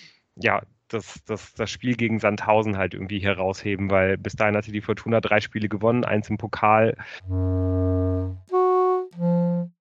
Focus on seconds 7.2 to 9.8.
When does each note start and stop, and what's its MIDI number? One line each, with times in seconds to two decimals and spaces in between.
7.22 8.37 42
8.51 9.02 66
9.15 9.62 53